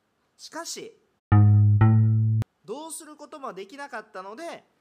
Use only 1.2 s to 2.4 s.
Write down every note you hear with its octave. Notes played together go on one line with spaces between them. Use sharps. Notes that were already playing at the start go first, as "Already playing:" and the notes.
G#2
A2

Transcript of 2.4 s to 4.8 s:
どうすることもできなかったので